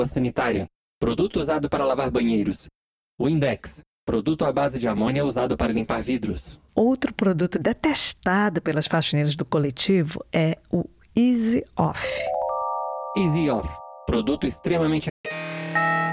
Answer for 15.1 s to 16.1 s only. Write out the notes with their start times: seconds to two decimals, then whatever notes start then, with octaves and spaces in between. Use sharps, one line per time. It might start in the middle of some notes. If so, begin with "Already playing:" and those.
15.26 E3 D#5
15.75 E5 G#5 A#6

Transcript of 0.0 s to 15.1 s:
sanitária, produto usado para lavar banheiros. O Index, produto à base de amônia usado para limpar vidros. Outro produto detestado pelas faxineiras do coletivo é o Easy Off. Easy Off, produto extremamente